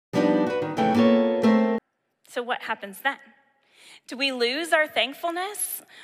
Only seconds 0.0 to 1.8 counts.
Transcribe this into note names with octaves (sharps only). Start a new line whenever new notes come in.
F3 G3 B3 C4 D4 D#4
F#4 B4
D#3
F2 C#3 E3 A3 G5
A#3 B3 F4 A4 C#5
A3 C4 A#4 C5 E5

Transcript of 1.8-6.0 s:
So, what happens then? Do we lose our thankfulness